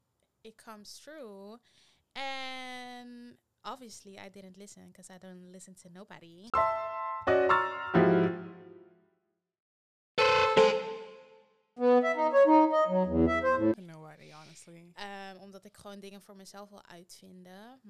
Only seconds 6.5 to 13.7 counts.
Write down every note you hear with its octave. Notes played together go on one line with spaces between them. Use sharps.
E5 A5 C6 E6
C#4 F#4 D5 D#5
A#5 C6 C#6 E6 F6 A6
G#2 F3 E4 F#4 G4
A4 B4 C5
G#3 A4 C5 G#5
B3
E5
D#4
C#5
D#4
D#5
F#3
E2
E5
C5
A2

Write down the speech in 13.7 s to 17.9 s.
To nobody, honestly. Um, omdat ik gewoon dingen voor mezelf wil uitvinden.